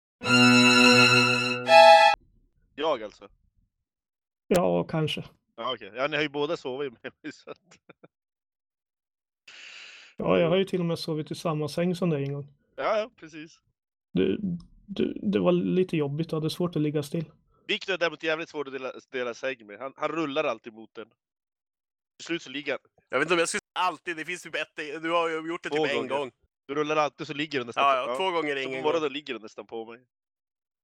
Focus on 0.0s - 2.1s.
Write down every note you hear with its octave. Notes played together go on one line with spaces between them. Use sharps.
B2 B3 E6 F6
E5 G#5 A5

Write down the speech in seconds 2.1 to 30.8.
Jag alltså? Ja, kanske. Ja, okej. Ja, ni har ju båda sovit med mig. Så att... Ja, jag har ju till och med sovit i samma säng som dig en gång. Ja, ja, precis. Det, det, det var lite jobbigt, jag hade svårt att ligga still. Viktor är däremot jävligt svår att dela, dela säng med. Han, han rullar alltid mot den. Till slut så ligger han. Jag vet inte om jag skulle säga alltid, det finns typ ett, du har ju gjort det Två typ en gånger. gång. Du rullar alltid så ligger den nästan Ja, på ja, två gånger ingen på gång. morgonen ligger den nästan på mig.